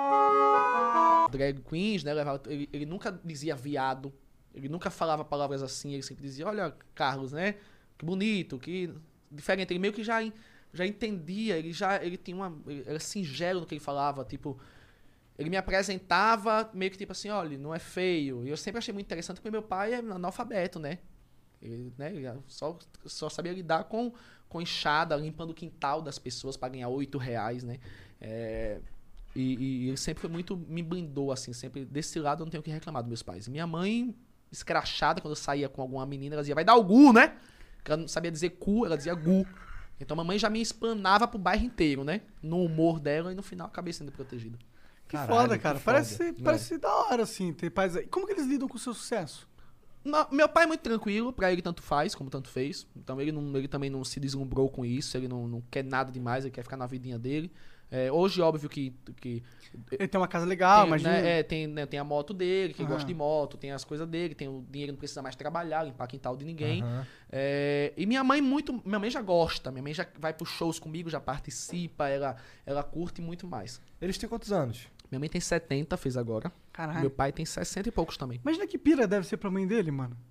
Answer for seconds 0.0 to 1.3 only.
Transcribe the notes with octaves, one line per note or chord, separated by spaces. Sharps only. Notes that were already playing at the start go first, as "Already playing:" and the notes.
Already playing: C#4
G#4
C#4
B4
A#3
E4